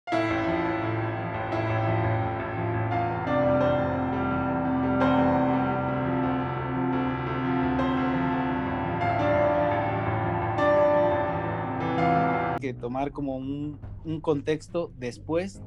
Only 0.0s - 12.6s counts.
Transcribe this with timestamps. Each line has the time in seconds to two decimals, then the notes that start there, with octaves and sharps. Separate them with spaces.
0.07 F5
0.12 A2 E4 E5
0.30 A1
0.47 F3
0.65 A1
0.82 A2
1.00 A1
1.17 F3
1.34 A1
1.52 A2 E4 E5
1.69 A1
1.87 F3
2.04 A1
2.22 A2
2.39 A1
2.57 F3
2.74 A1
2.91 E2 F4 F5
3.09 F1
3.26 C3 D4 D5
3.43 G3
3.60 E2 C4 C5
3.78 F1
3.97 C3
4.13 G3
4.31 E2
4.48 F1
4.65 C3
4.83 G3
5.00 E2 C4 C5
5.17 F1
5.36 C3
5.53 G3
5.70 C3
5.88 D2
6.04 F3
6.23 D2
6.40 C3
6.57 D2
6.74 F3
6.93 D2
7.10 C3
7.26 D2
7.45 F3
7.62 D2
7.79 C3 C4 C5
7.97 D2
8.14 F3
8.32 D2
8.49 G2
8.66 A1
8.84 F3
9.01 A1 F5
9.09 E5
9.19 G2 D4 D5
9.36 A1
9.54 F3
9.71 A1
9.89 G2
10.06 A1
10.23 F3
10.41 A1
10.58 G2 D4 D5
10.76 A1
10.94 F3
11.11 A1
11.27 E2
11.45 E1
11.63 C3
11.80 E3
11.97 E2 F4 F5
12.16 E1
12.33 C3